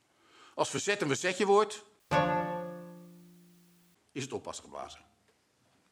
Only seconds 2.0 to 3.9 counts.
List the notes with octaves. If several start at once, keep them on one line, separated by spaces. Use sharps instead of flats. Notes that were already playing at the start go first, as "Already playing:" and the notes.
F3 D4 C#5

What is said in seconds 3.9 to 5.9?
is het oppassen geblazen.